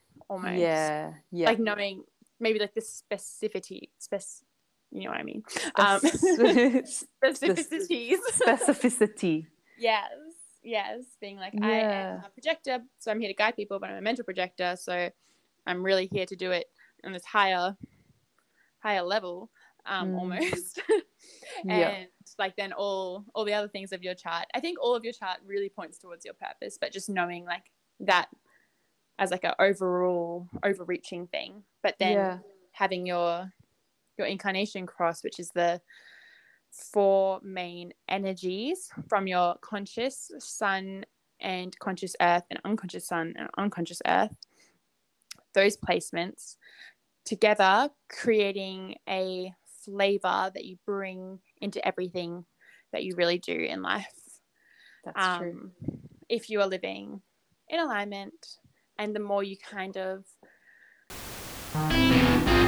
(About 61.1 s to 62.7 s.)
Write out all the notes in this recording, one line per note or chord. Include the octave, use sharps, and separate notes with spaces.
D#3
D1 C4 E4
B2 E3
D4
A#1 C4 F4 G#4